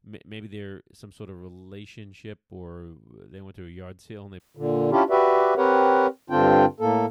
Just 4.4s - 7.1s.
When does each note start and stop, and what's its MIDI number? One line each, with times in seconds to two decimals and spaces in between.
4.57 4.90 46
4.57 4.90 50
4.91 5.03 61
4.91 5.03 62
4.91 5.03 64
4.91 5.03 65
4.91 5.03 67
5.10 5.54 66
5.10 5.54 67
5.10 5.54 71
5.10 5.54 74
5.10 5.54 76
5.57 6.07 60
5.57 6.07 67
5.57 6.07 70
5.57 6.07 71
5.57 6.07 73
5.57 6.07 78
6.30 6.65 43
6.30 6.65 50
6.30 6.65 60
6.30 6.65 62
6.30 6.65 65
6.30 6.65 79
6.80 7.06 45
6.80 7.06 58
6.80 7.06 69